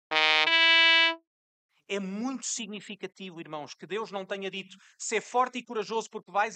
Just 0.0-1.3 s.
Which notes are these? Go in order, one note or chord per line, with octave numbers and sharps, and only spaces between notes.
D#3
E4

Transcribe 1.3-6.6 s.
É muito significativo, irmãos, que Deus não tenha dito ser forte e corajoso porque vais